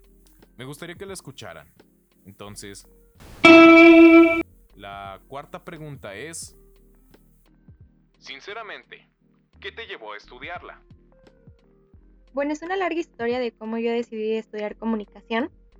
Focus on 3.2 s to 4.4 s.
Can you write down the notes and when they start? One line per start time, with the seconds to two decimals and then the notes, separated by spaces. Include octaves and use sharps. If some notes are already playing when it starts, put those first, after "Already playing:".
3.45 E4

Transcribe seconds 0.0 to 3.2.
me gustaría que la escucharan. Entonces,